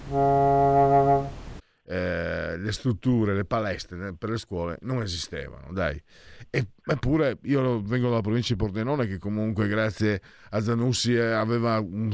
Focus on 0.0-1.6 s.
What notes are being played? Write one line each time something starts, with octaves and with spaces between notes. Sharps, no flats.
C#3